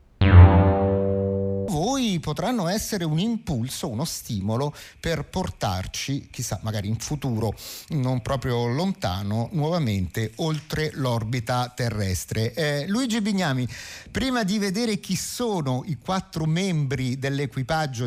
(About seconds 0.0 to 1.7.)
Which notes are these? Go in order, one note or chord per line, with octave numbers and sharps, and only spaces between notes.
G2
F2
G2